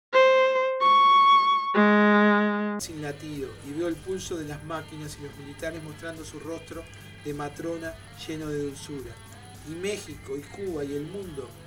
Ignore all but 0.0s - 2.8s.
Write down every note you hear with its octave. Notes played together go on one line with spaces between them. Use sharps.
C5
C#6
G#3